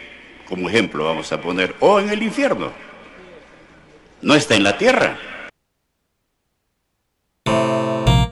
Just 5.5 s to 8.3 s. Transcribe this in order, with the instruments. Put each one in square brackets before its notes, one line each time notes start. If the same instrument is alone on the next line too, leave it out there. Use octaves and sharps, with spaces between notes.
[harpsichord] A2 C3
[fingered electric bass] A#1 C3 F3 [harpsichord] A#3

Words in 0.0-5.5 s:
como ejemplo vamos a poner, o en el infierno, no está en la tierra,